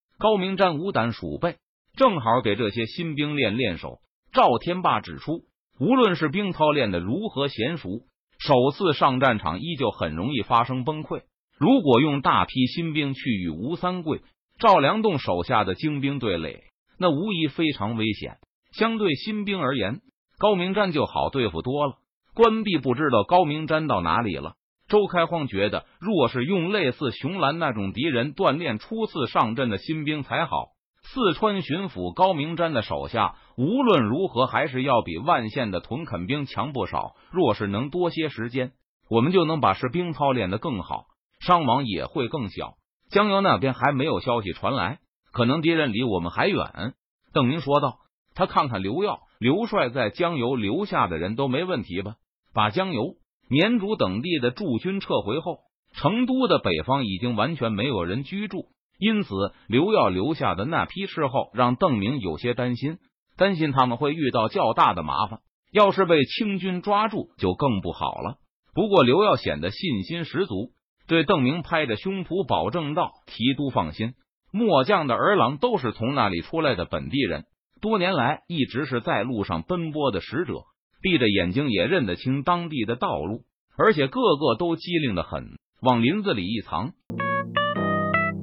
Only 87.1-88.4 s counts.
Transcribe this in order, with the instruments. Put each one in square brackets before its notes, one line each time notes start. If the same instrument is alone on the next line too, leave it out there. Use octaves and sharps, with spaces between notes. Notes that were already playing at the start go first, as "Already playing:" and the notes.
Already playing: [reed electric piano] A2 F3 A#3
[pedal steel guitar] C#5
D5
[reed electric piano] G2 E3 G3 [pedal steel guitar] D#5
[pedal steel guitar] E5